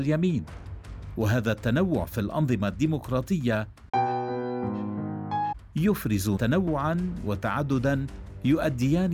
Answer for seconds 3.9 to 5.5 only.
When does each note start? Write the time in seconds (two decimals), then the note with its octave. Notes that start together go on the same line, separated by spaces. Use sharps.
3.94 B2 G5
4.28 B3
4.63 G#2
4.97 D#3
5.31 G#5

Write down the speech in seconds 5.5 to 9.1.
يفرز تنوعا وتعددا يؤديان